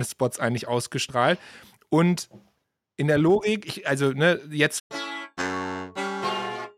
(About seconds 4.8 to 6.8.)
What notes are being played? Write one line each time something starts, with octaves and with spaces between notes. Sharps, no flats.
A3 C#4 E4
F#2 A3
G3 C#4
A#2 G#3 F4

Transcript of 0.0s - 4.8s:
Spots eigentlich ausgestrahlt? Und in der Logik, ich, also ne, jetzt